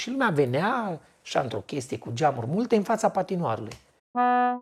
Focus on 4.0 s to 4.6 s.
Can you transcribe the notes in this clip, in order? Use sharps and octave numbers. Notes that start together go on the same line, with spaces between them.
B3